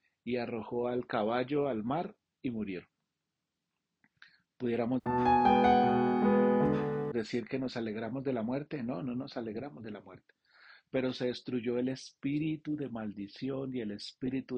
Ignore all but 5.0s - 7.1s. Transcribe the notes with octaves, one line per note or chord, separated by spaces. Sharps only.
B2 A5
G#5
G#3 B3 G5
F#5
B2
G#3 B3
D3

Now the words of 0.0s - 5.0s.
y arrojó al caballo al mar y murieron. Pudiéramos